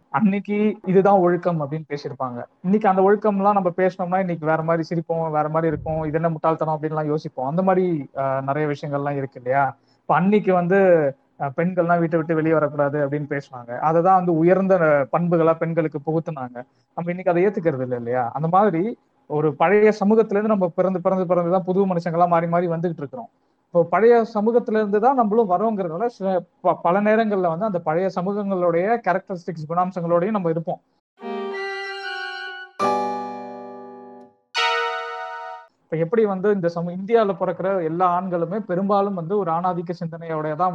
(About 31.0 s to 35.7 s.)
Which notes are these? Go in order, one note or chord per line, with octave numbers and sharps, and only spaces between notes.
G#3 A#3 G4
G5 F6 G6 B6
F#4 F#6
B2 G3 G#5 D6
A#4 E5 F#5 A#5 D#6 F#6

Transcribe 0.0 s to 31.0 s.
அன்னைக்கு இதுதான் ஒழுக்கம் அப்படின்னு பேசியிருப்பாங்க. இன்னைக்கு அந்த ஒழுக்கம்லாம் நம்ம பேசினோம்னா இன்னைக்கு வேற மாதிரி சிரிப்போம் வேற மாதிரி இருக்கும் இது என்ன முட்டாள்தனம் அப்படின்லாம் யோசிப்போம். அந்த மாதிரி நிறைய விஷயங்கள்லாம் இருக்கு இல்லையா? இப்ப அன்னைக்கு வந்து பெண்கள்லாம் வீட்டை விட்டு வெளியே வரக்கூடாது அப்படின்னு பேசுவாங்க அதை தான் வந்து உயர்ந்த பண்புகளா பெண்களுக்கு புகுத்துனாங்க. நம்ம இன்னைக்கு அதை ஏத்துக்கிறது இல்லை இல்லையா? அந்த மாதிரி ஒரு பழைய சமூகத்துல இருந்து நம்ம பிறந்து பிறந்து பிறந்துதான் புது மனுஷங்களா மாறி மாறி வந்துகிட்டு இருக்கிறோம். இப்போ பழைய சமூகத்துல இருந்து தான் நம்மளும் வரோங்கிறதுனால சில பல நேரங்கள்ல வந்து அந்த பழைய சமூகங்களுடைய கேரக்டரிஸ்டிக்ஸ் குணாம்சங்களோடையும் நம்ம இருப்போம்.